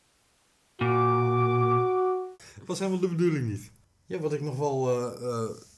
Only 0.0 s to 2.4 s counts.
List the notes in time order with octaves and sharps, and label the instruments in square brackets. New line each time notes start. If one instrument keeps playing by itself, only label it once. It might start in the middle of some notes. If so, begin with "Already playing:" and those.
[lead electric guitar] A#2 [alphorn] F#4 [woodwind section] D6